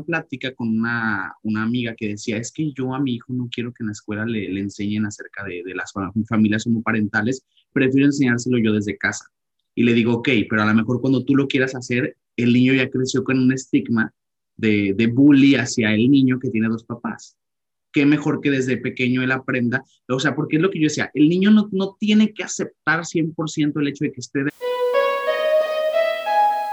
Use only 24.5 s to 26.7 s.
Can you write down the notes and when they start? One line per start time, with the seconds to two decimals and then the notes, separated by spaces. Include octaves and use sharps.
24.63 B4
24.95 C#5
25.28 D#5
25.61 D#5
25.93 E5
26.27 G#5